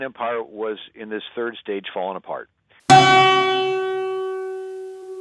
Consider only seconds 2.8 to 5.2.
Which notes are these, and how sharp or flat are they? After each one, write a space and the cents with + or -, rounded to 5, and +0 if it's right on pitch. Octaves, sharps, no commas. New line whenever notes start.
F#4 +40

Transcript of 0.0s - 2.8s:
Empire was in this third stage falling apart.